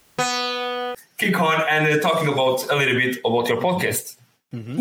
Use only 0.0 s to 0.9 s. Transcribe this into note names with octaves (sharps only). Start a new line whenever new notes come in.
B3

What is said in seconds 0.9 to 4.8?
kick on and uh, talking about a little bit about your podcast. Mm-hmm.